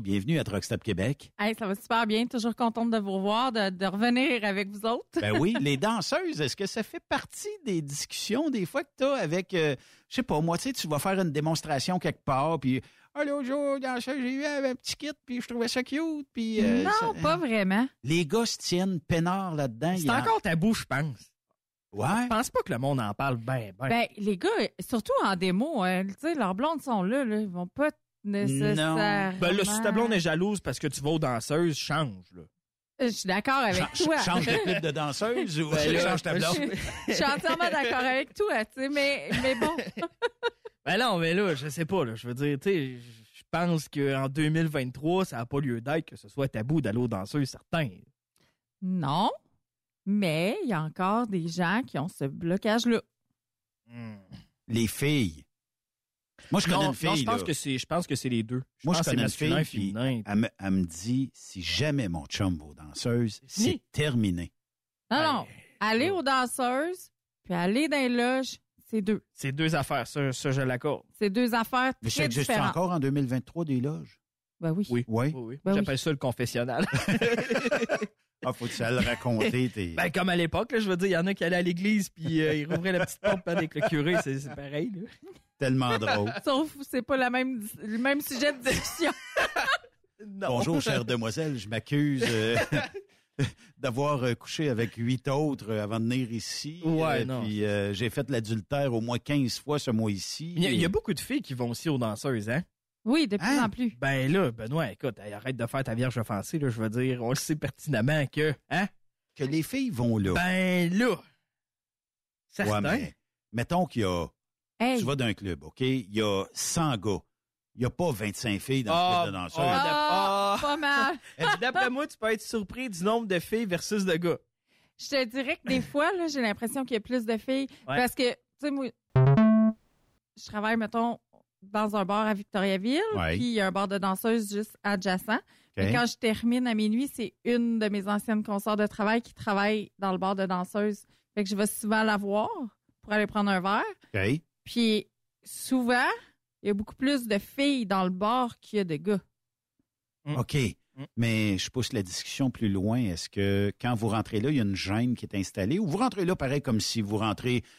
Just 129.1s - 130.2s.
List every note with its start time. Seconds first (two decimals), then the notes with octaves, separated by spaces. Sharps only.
129.16 C3
129.26 C#3
129.37 A3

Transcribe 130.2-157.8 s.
je travaille, mettons, dans un bar à Victoriaville, Ouais. puis il y a un bar de danseuses juste adjacent. Quand je termine à minuit, c'est une de mes anciennes consorts de travail qui travaille dans le bar de danseuses. Fait que je vais souvent la voir pour aller prendre un verre. Puis souvent, il y a beaucoup plus de filles dans le bar qu'il y a de gars. Mm. OK. Mais je pousse la discussion plus loin. Est-ce que quand vous rentrez là, il y a une gêne qui est installée ou vous rentrez là pareil comme si vous rentrez